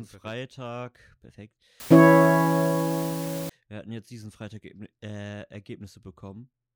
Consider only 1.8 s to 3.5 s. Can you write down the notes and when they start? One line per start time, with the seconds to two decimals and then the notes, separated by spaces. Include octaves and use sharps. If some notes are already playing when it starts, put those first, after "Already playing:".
1.91 E3 C#4 E4 C#5